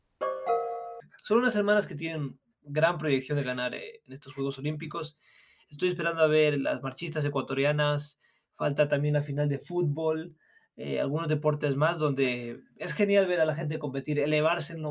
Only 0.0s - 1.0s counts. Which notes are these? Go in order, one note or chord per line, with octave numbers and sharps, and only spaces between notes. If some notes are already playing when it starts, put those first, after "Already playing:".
G4 C5 D5 D#5 C#6 D6
A#4 F5 F#5